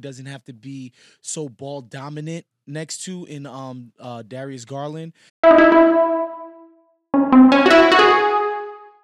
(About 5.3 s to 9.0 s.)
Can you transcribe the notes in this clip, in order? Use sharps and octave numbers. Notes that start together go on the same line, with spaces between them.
E4
D#4
E4
E4
C#4
C4
C#4
F#4
E4
F#4
G#4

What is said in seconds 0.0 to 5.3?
doesn't have to be so ball dominant next to in um uh Darius Garland.